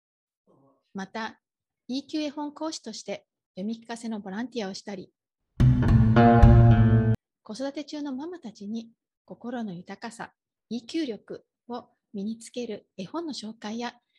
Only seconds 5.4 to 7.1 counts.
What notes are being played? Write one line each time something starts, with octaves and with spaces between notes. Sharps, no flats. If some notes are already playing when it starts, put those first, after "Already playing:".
B2
G#2
A2
A#2
A#2
A2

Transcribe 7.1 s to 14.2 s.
子育て中のママたちに心の豊かさ、EQ 力を身につける絵本の紹介や